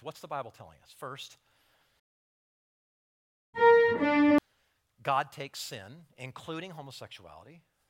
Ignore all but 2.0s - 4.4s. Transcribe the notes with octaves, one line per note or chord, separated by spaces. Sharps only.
A#4
D4